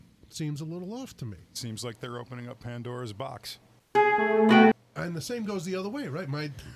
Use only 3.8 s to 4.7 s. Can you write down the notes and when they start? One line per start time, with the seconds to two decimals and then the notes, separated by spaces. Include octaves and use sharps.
3.95 G#4
4.18 A3
4.49 B3 F#4 G5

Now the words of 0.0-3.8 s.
seems a little off to me Seems like they're opening up Pandora's box.